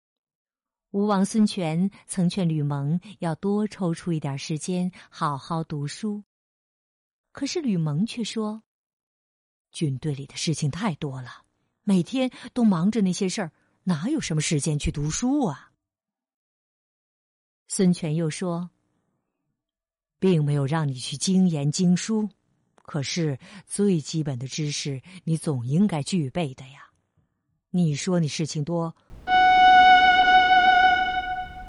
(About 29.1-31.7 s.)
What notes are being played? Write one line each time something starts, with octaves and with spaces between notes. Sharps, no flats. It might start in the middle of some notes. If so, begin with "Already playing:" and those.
F#5
F#5